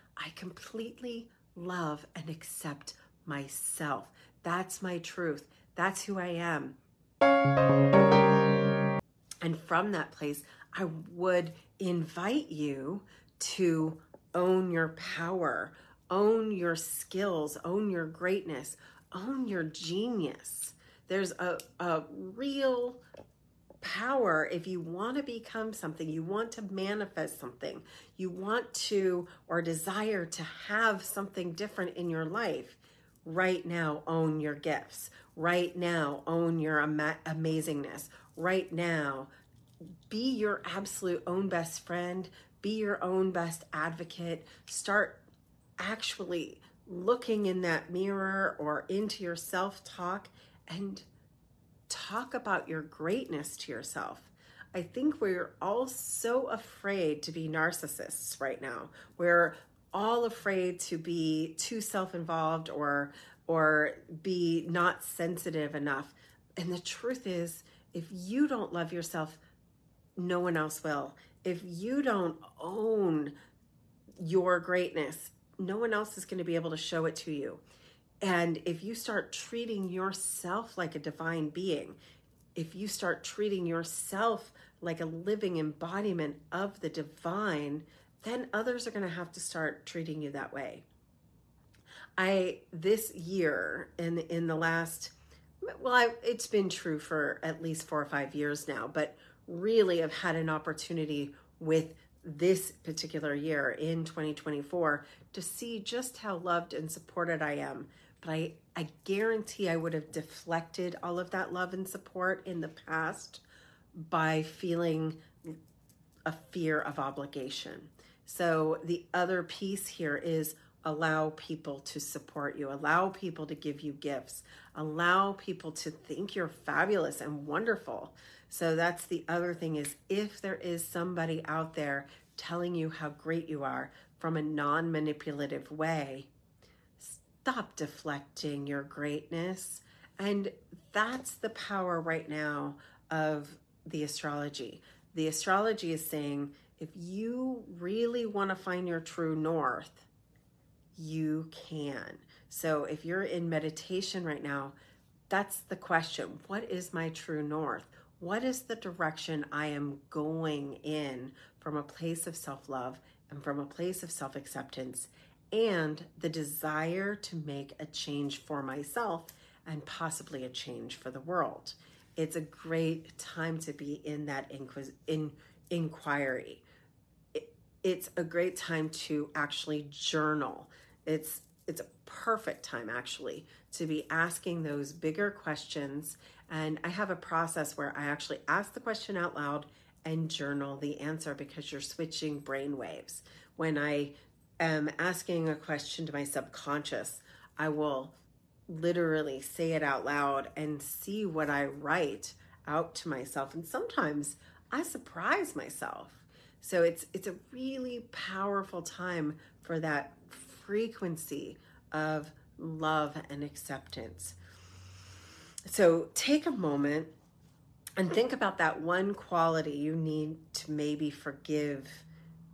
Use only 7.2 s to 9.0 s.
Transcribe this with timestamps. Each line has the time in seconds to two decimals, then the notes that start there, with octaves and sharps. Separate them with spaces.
7.21 C#4 C#5 F5
7.45 C#3
7.57 C5 D#5
7.69 C#3
7.93 G3 A#4 C#5
8.11 G4 A#4